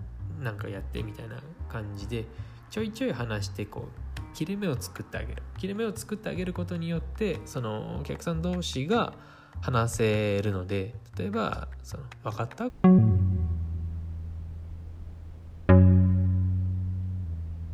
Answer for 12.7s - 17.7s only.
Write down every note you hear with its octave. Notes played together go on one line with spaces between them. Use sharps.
F#3
A2
F#2
E2
F#2
E2